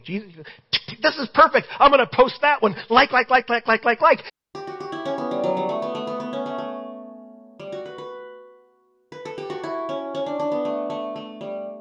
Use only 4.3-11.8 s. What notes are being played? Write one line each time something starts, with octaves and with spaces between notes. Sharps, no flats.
G4
F#4
G4
E4
C#4
B3
G3
F#3
G3
A3
B3
A3
B3
B3
C#4
A3
A3
G3
F#4
B4
B4
B4
A4
G4
F#4
E4
C#4
C#4
D4
D4
B3
A3
A3
A3
G3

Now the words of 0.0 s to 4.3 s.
Jesus, this is perfect. I'm going to post that one. Like, like, like, like, like, like, like.